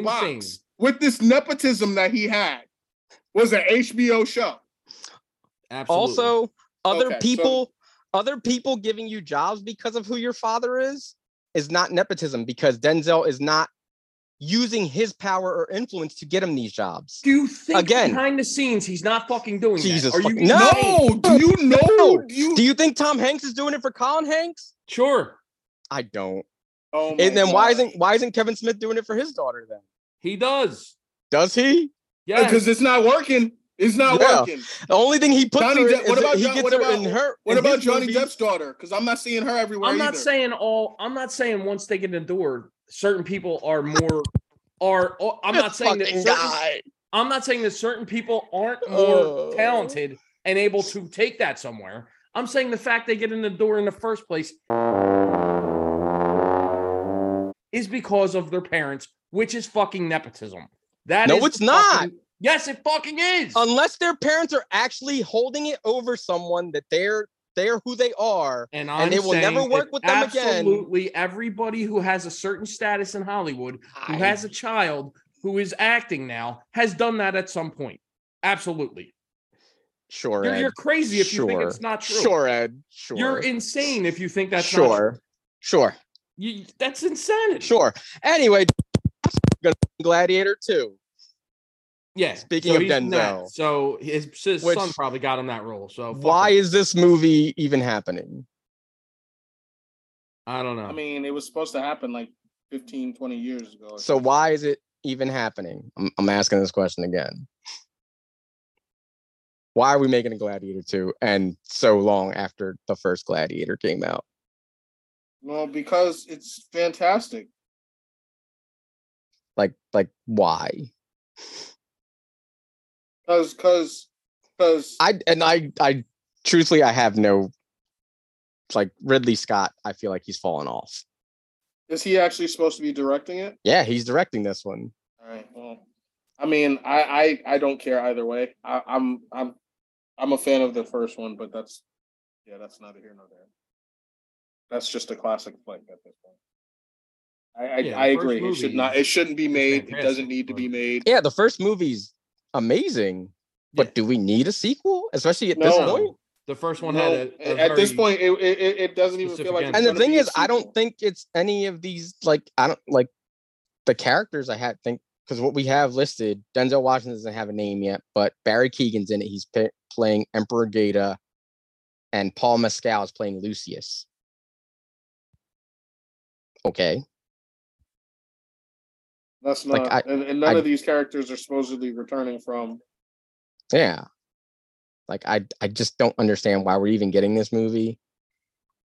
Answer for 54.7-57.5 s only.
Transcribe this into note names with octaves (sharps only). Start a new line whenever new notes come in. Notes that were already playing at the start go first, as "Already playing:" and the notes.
Already playing: A#2
G2
F2
E2
F2
F#2
F#2
G2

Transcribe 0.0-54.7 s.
box with this nepotism that he had was an HBO show. Absolutely. Also, other Okay, so- people, other people giving you jobs because of who your father is, is not nepotism because Denzel is not using his power or influence to get him these jobs. do you think Again- behind the scenes he's not fucking doing Jesus that? Are you No! No, do you know? No. Do you? Do you think Tom Hanks is doing it for Colin Hanks? Sure. I don't. oh my And then why isn't why isn't Kevin Smith doing it for his daughter then? He does. Does he? Yeah. Uh, because it's not working. It's not Yeah. working. The only thing he puts Johnny her in Depp- is what that about he Jo- gets what her about- in her. What in about Johnny movies. Depp's daughter? Because I'm not seeing her everywhere. I'm not either. saying all. I'm not saying once they get in the door, certain people are more. Are oh, I'm not saying that. Certain. I'm not saying that certain people aren't more Oh. talented and able to take that somewhere. I'm saying the fact they get in the door in the first place